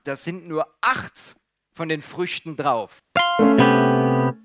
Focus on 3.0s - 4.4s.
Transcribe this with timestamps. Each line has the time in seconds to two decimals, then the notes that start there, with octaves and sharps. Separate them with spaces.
3.17 F5 C6
3.39 A3 C#4
3.58 C3 B3 G4